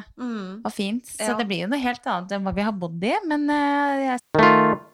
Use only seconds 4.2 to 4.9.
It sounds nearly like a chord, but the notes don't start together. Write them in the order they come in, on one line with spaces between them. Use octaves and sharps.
D#3 A3 F4